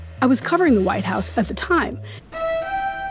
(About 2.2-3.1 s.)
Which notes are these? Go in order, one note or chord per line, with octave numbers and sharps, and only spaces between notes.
E5
G5